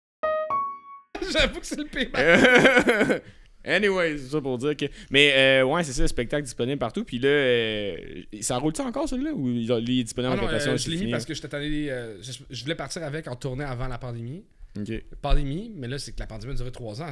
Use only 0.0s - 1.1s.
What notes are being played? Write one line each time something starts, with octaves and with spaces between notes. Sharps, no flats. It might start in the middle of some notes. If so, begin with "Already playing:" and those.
D#5
C#6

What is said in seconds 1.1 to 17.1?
J'avoue que c'est le pire. Anyway, c'est ça pour dire que. Mais euh, ouais, c'est ça, le spectacle disponible partout. Puis là, euh, ça roule-tu encore celui-là ou il est disponible Ah en location euh, je l'ai mis fini? parce que j'étais allé. euh, je, je voulais partir avec en tournée avant la pandémie. Ok, Pandémie, mais là, c'est que la pandémie a duré trois ans.